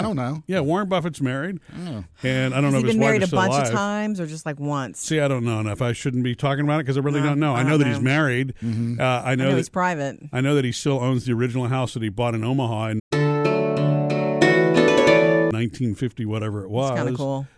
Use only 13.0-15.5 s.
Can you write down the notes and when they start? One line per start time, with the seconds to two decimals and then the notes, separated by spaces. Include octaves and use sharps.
13.12 D3 A4
13.44 F#3 A3
13.77 D3
14.10 F#3 A3
14.41 E3 F#4
14.74 B3 D4 A4
14.88 B4
14.97 C#5
15.07 E3 D5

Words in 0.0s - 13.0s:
I don't know. Yeah, Warren Buffett's married, Oh. and I don't Has know he if his been wife married is a bunch alive. of times or just like once? See, I don't know enough. I shouldn't be talking about it because I really No, don't know. I, I know don't that he's married. Mm-hmm. Uh, I I know know that he's private. I know that he still owns the original house that he bought in Omaha in